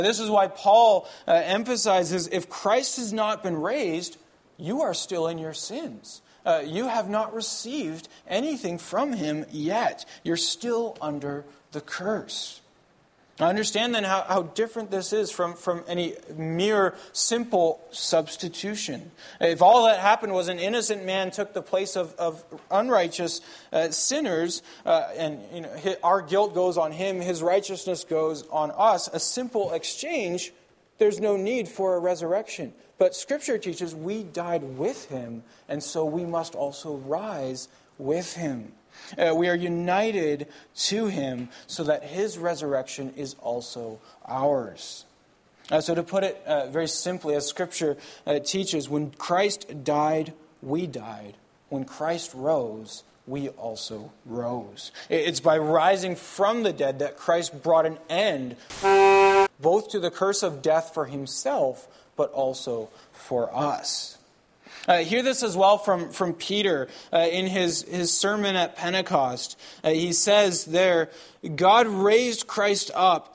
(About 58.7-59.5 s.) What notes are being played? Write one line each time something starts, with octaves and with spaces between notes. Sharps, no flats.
G3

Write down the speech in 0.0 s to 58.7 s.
this is why Paul uh, emphasizes if Christ has not been raised, you are still in your sins. Uh, you have not received anything from him yet. You're still under the curse. Now understand then how, how different this is from, from any mere simple substitution. If all that happened was an innocent man took the place of, of unrighteous uh, sinners, uh, and you know, his, our guilt goes on him, his righteousness goes on us, a simple exchange, there's no need for a resurrection. But Scripture teaches we died with him, and so we must also rise with him. Uh, we are united to him so that his resurrection is also ours. Uh, so, to put it uh, very simply, as Scripture uh, teaches, when Christ died, we died. When Christ rose, we also rose. It's by rising from the dead that Christ brought an end